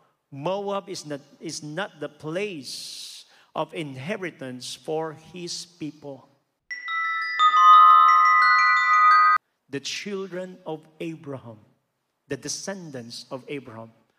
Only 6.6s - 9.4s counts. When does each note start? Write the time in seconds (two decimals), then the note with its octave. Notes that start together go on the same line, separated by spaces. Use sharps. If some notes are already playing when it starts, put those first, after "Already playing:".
6.71 B6
6.88 E6
7.04 A6
7.22 A6
7.39 D#6
7.57 C6
7.73 E6
7.90 E6
8.08 B6
8.25 B6
8.42 F#6
8.59 D7
8.77 D#6
8.93 D7
9.11 G6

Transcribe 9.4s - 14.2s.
the children of Abraham, the descendants of Abraham.